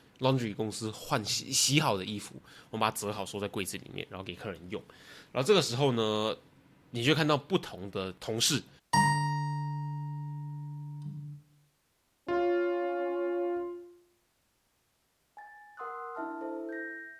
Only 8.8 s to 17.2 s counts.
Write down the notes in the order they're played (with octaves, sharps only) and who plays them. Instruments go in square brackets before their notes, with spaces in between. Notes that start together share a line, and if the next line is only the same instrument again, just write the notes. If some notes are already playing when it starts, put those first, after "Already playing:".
[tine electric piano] D3 [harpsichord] A#5
[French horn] C#4 [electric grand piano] F4
[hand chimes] G#5 A6
A#4 F#5 C6 D#6 E6 F#6
D4 E4 E5 A5 F6
E4 A4 C5 E5
G6 A#6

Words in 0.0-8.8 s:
laundry 公司换洗洗好的衣服，我们把它折好收在柜子里面，然后给客人用。然后这个时候呢，你就看到不同的同事